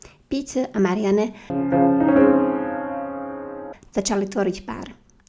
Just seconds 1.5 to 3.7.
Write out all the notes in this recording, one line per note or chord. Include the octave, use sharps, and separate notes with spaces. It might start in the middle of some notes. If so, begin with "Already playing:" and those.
Already playing: C#3 F3
C#3 F3
D#4
C#4
G#3 C4